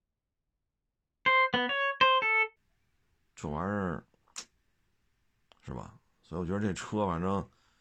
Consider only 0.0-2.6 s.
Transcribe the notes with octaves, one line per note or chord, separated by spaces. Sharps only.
C5
B3
C#5
C5
A4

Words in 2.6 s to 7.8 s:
这玩意儿是吧？所以我觉得这车反正